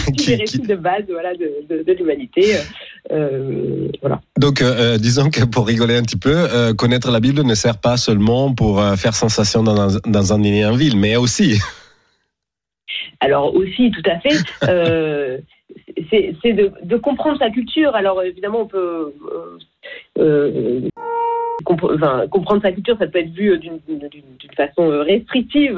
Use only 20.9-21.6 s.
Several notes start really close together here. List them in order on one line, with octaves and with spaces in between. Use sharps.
A#4 A4 A#5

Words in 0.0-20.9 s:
qui- des récits qui- de base voilà, de, de, de l'humanité. Euh, voilà. Donc, euh, disons que pour rigoler un petit peu, euh, connaître la Bible ne sert pas seulement pour euh, faire sensation dans un, dans un dîner en ville, mais aussi. Alors aussi, tout à fait, euh, c'est de, de comprendre sa culture. Alors évidemment, on peut euh, euh,